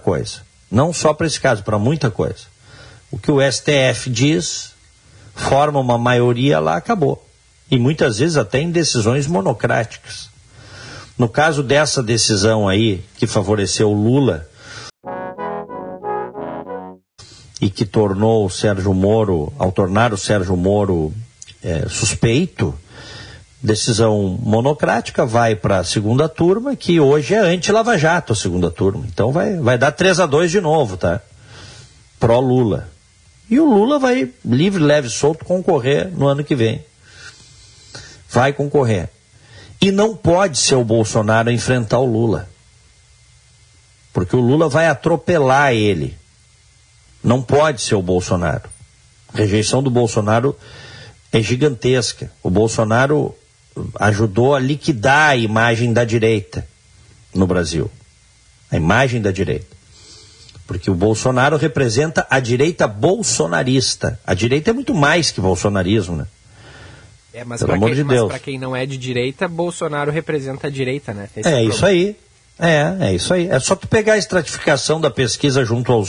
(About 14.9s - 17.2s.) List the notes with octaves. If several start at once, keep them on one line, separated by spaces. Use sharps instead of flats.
C#2 B2 F#3 G#4
E2 E3 G#3 B4
G#1 F#2 F#3 B4
B1 B2 F#3 G#4
E2 C#3 G#3
F#2 F#3 B4